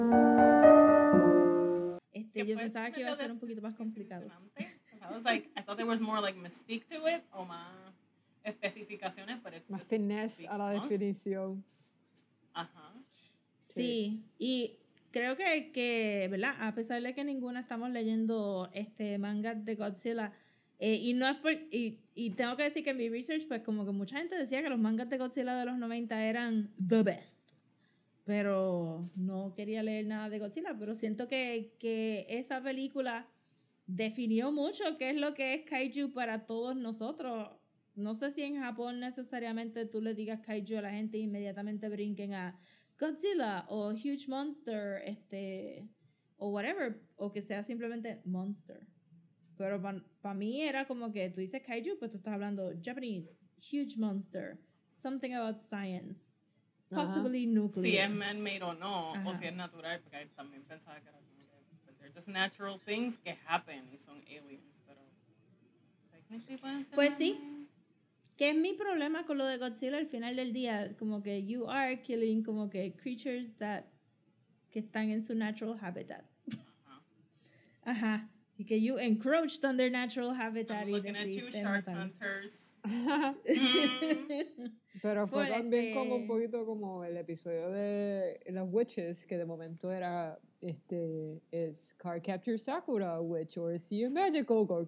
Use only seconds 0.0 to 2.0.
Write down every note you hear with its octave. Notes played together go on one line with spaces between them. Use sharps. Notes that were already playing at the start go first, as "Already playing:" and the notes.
Already playing: A#3
D4 F#5
D4 F#5
D4 D#5
D4
F3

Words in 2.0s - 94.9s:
Este, Que yo pensaba que iba a ser un poquito más complicado. I was like, I thought there was more like mystique to it, o más especificaciones, pero it's Más finesse a la definición. Ajá. Sí, y creo que, que, ¿verdad? A pesar de que ninguna estamos leyendo este manga de Godzilla, eh, y no es por, y, y tengo que decir que en mi research, pues como que mucha gente decía que los mangas de Godzilla de los 90 eran the best. Pero no quería leer nada de Godzilla, pero siento que, que esa película definió mucho qué es lo que es kaiju para todos nosotros. No sé si en Japón necesariamente tú le digas kaiju a la gente e inmediatamente brinquen a Godzilla o Huge Monster, este, o whatever, o que sea simplemente Monster. Pero para mí era como que tú dices kaiju, pues tú estás hablando Japanese, Huge Monster, something about science, Ajá. possibly nuclear. Si es man-made o no, Ajá. o si es natural, porque también pensaba que era como que but they're just natural things que happen y son aliens, pero ser Pues sí. Que es mi problema con lo de Godzilla al final del día, como que you are killing como que creatures that que están en su natural habitat. Ajá. Ajá. Y que you encroached on their natural habitat I'm y looking at you, shark matar. hunters. Mm. Pero fue también como un poquito como el episodio de las witches, que de momento era, este, es Card Capture Sakura witch, o is she a magical girl?